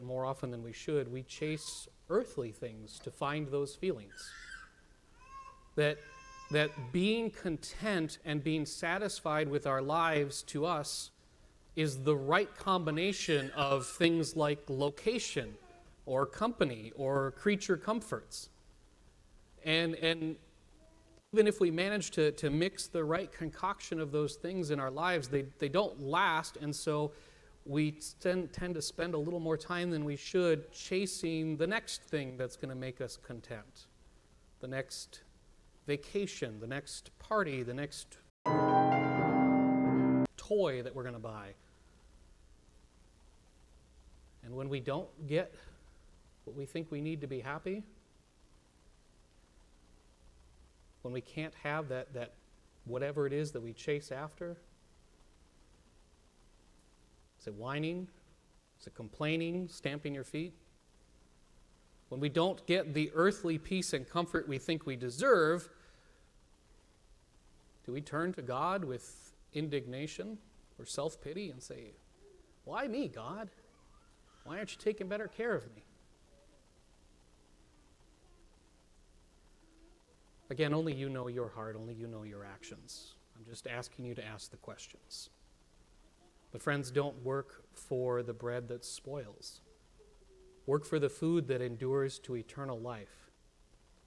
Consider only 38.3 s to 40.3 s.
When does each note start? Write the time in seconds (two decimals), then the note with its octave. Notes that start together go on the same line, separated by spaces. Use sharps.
38.46 F1 F2 D#3 G#3 B5
38.68 G5
38.92 F5
39.14 F2 C3 D#3 G3
39.84 C2 C3 G3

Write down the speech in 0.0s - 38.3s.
more often than we should, we chase earthly things to find those feelings that, that being content and being satisfied with our lives to us is the right combination of things like location or company or creature comforts. And, and even if we manage to, to mix the right concoction of those things in our lives, they, they don't last. And so we tend, tend to spend a little more time than we should chasing the next thing that's going to make us content, the next vacation, the next party, the next